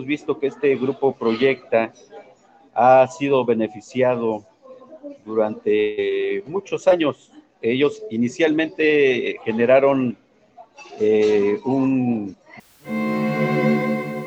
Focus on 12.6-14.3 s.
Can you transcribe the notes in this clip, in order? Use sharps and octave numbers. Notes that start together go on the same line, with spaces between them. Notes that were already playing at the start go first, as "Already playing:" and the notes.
D3 D#3 A3 F#4 C5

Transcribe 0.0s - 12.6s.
visto que este grupo Proyecta ha sido beneficiado durante muchos años. Ellos inicialmente generaron eh,